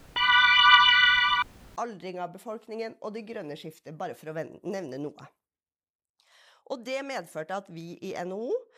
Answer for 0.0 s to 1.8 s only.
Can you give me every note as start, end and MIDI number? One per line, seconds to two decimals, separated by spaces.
0.16 1.42 83
0.16 1.42 86
0.16 1.42 90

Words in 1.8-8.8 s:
aldring av befolkningen og det grønne skiftet, bare for å nevne noe. Og det medførte at vi i NHO